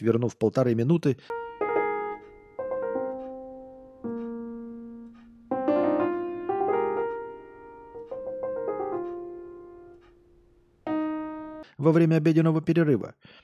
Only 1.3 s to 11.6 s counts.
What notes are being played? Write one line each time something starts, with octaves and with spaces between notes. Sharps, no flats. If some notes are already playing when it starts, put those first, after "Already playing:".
Already playing: A#4
G#4
A#4
G#4
C5
C5
A#4
C4
A#3
C4
D4
F4
D#4
F4
G4
G4
G#4
A#4
A#4
A#4
C5
C5
C5
A#4
G#4
G4
F4
D#4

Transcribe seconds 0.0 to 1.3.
вернув полторы минуты